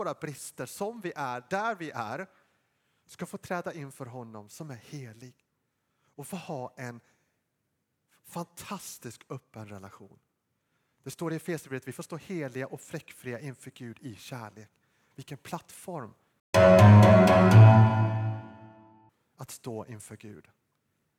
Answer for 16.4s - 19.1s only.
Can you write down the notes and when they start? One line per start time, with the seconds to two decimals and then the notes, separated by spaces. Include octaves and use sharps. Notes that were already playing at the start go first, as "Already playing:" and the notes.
16.54 F#2
16.79 G#2
17.03 F#2
17.27 F#2
17.51 A2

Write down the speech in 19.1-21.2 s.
att stå inför Gud.